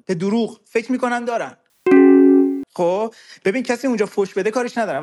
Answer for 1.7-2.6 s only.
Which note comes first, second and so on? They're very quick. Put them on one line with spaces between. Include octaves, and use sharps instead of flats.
F#4 C#4 G#4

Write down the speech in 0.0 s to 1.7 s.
به دروغ فکر می‌کنن دارن.